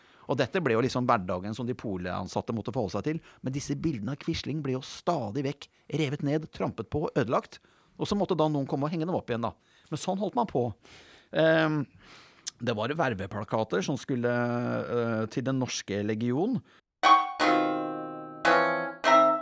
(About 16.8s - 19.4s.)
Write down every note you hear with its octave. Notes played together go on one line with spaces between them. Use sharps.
F#5 G5 C#6
B2 D#3 C4 F4
E3 F3 C4 C#4
D#3 C4 E5 A#5